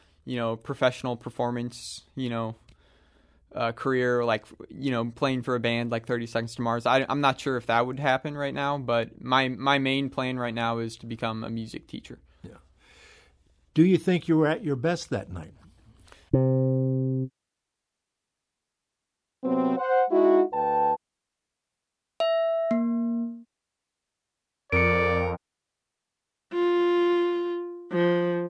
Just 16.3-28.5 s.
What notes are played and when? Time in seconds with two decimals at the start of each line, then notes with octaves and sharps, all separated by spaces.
16.33 C3
19.43 C3 F#3 B3 C4
19.77 C5 F#5
20.10 G#3 D#4 E4 F#4
20.52 D2 B4 G5 A5
22.20 E5
22.71 A#3
24.72 F2 A#4 D5 C#7 D7
26.53 F4
27.92 F3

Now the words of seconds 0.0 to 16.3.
you know professional performance, you know, uh, career like you know playing for a band like Thirty Seconds to Mars. I, I'm not sure if that would happen right now, but my my main plan right now is to become a music teacher. Yeah. Do you think you were at your best that night?